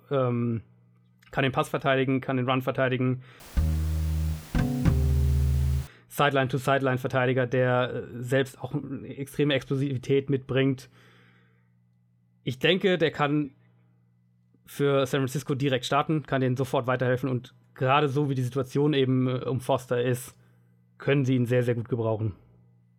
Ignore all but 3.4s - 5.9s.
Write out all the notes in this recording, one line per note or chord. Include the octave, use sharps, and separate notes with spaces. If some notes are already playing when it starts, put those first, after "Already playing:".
D#2
C#3 B3
D2 C3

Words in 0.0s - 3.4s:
Ähm, kann den Pass verteidigen, kann den Run verteidigen,